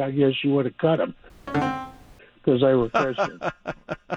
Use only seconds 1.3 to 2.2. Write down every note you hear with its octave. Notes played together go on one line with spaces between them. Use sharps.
C#4
D3
C4